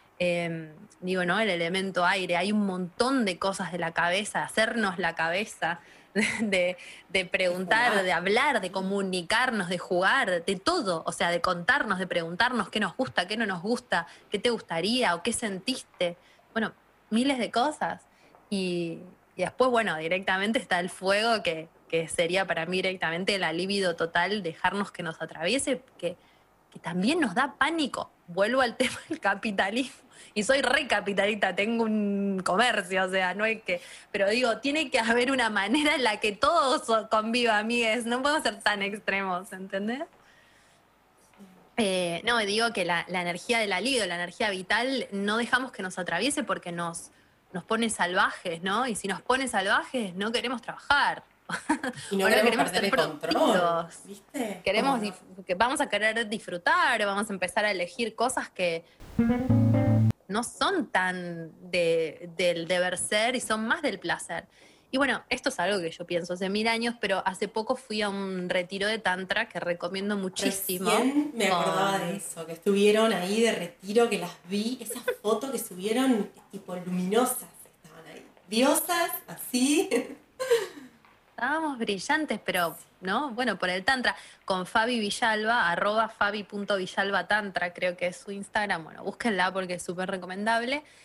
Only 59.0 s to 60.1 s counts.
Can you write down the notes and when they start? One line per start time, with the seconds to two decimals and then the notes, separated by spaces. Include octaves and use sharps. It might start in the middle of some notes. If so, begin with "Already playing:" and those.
59.19 A#3
59.29 B3
59.40 C4
59.49 A2 B3 C#4
59.74 C4 D4
59.86 A2